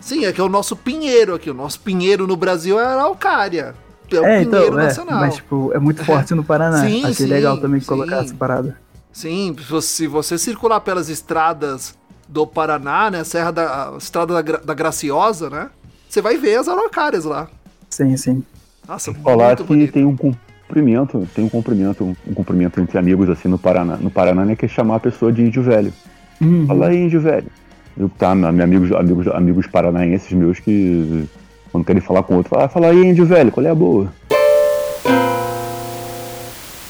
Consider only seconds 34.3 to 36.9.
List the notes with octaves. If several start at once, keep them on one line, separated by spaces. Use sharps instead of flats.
A4 C5 D5
A#2 C4 B4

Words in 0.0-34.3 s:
sim, é que é o nosso pinheiro aqui. O nosso pinheiro no Brasil é a araucária. É o É, pinheiro então, é, nacional. mas tipo, é muito forte no Paraná. Sim, achei sim, legal também sim. colocar essa parada. Sim, se você- circular pelas estradas do Paraná, né? Serra da a estrada da, Gra- da Graciosa, né? Você vai ver as araucárias lá. Sim, sim. Nossa, Falar que bonito. tem um cumprimento, tem um cumprimento, um cumprimento entre amigos assim no Paraná. No Paraná, né, que é chamar a pessoa de índio velho. Uhum. Fala aí, índio velho. Eu, tá, meus amigos, amigos, amigos paranaenses meus que quando querem falar com outro, fala, ah, fala aí, índio velho, qual é a boa?